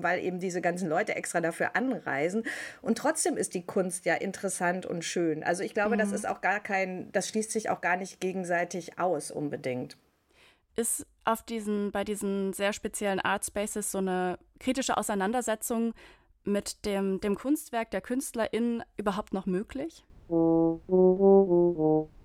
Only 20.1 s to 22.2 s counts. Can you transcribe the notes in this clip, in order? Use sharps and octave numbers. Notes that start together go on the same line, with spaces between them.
E3
F#3
G3
F3
D#3